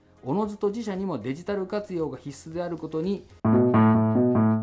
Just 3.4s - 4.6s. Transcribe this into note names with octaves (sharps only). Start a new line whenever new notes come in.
A2
B2
A2
A2
B2
A2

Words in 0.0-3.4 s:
おのずと自社にもデジタル活用が必須であることに